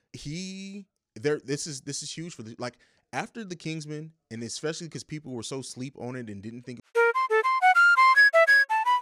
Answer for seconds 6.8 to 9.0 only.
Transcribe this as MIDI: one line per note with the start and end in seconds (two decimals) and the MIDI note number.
6.95 7.10 70
7.15 7.26 84
7.30 7.40 69
7.44 7.58 84
7.61 7.72 78
7.75 7.94 89
7.97 8.15 84
8.16 8.28 92
8.33 8.44 76
8.48 8.62 92
8.70 8.83 81
8.85 8.95 83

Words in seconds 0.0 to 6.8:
he there. This is this is huge for the like after the Kingsman, and especially because people were so sleep on it and didn't think